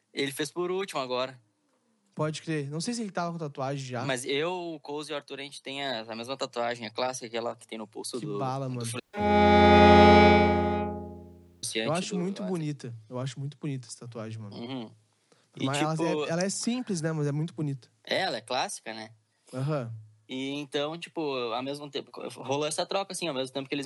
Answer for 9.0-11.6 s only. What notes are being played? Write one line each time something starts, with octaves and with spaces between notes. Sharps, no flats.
F2 G#3